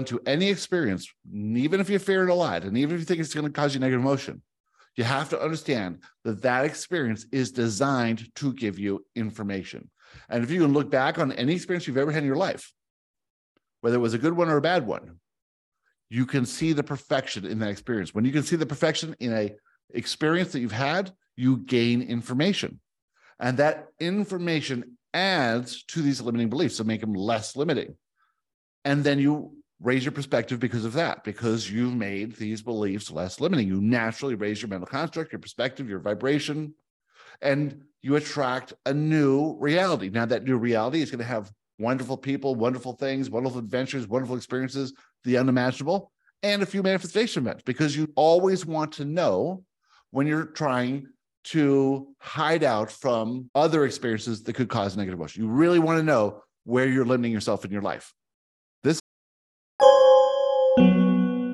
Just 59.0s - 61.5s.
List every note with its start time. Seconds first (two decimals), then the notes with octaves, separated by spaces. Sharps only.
59.80 C5 C#5 G#5
60.77 F#3 B3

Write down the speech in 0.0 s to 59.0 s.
into any experience, even if you fear it a lot, and even if you think it's going to cause you negative emotion, you have to understand that that experience is designed to give you information. And if you can look back on any experience you've ever had in your life, whether it was a good one or a bad one, you can see the perfection in that experience. When you can see the perfection in a experience that you've had, you gain information. And that information adds to these limiting beliefs to make them less limiting. And then you raise your perspective because of that, because you've made these beliefs less limiting. You naturally raise your mental construct, your perspective, your vibration, and you attract a new reality. Now, that new reality is going to have wonderful people, wonderful things, wonderful adventures, wonderful experiences, the unimaginable, and a few manifestation events because you always want to know when you're trying to hide out from other experiences that could cause negative emotion. You really want to know where you're limiting yourself in your life. This